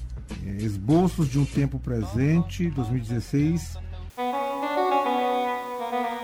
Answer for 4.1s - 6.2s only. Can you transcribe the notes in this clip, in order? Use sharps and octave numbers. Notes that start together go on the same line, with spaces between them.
B3
C#4
D4
F#4
C#4
B3
A#3
B3
A#3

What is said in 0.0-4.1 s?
eh, Esboços de um Tempo Presente 2016